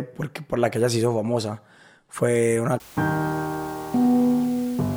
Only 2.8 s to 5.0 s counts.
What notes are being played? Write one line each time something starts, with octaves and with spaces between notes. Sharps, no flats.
D#1 D#3 G6
B3
G1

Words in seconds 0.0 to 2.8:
porque, por la que ella se hizo famosa. Fue una